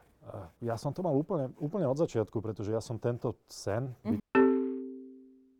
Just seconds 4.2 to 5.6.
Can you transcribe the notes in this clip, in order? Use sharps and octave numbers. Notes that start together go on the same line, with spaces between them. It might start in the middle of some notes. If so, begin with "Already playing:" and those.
C4 G4 A4